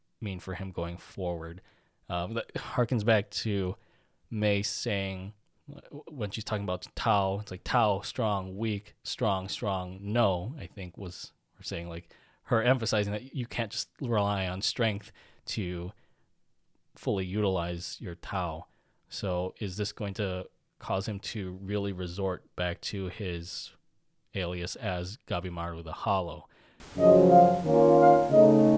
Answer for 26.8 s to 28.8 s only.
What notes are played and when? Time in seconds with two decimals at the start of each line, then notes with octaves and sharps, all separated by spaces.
26.97 F#2 C#3 F3 D#5
27.30 F5
27.64 D#3 A#3 C#4 F4
27.97 F5
28.30 C#3 A3 D#4 D#5